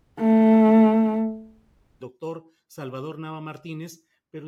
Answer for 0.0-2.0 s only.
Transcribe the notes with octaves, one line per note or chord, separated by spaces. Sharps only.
A3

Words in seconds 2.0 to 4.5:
doctor Salvador Nava Martínez, pero